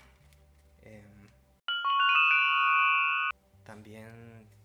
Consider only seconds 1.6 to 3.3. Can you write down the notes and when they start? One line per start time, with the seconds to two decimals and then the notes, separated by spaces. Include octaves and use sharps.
1.68 F6 F#7
1.85 C#6
1.90 F#7
1.99 F#6 F7
2.09 D#7
2.15 D#6 E7
2.31 F#6 D7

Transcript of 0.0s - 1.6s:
Em,